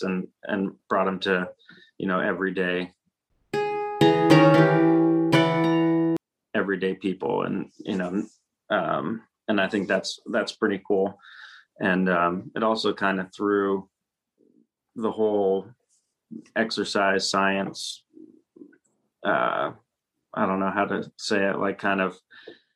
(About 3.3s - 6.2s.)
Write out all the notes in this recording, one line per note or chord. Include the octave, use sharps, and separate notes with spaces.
G#4
E3 G#4 A#5
D#3 C#4 A#4 A#5
E3 G4
E3 E4 D5 F#5
A#5